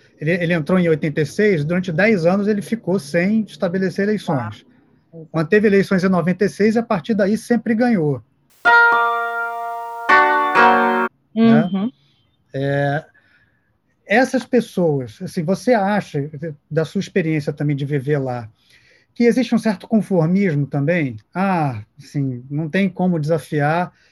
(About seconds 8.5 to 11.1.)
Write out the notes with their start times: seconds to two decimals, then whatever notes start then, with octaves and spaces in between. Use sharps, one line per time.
8.65 A#4 D#5 F5
8.92 D6
10.09 D4 F#4 D5
10.55 F#3 A#3 C5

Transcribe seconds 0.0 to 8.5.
Ele, ele entrou em 86, durante 10 anos ele ficou sem estabelecer eleições. Ah, Manteve eleições em 96 e a partir daí sempre ganhou.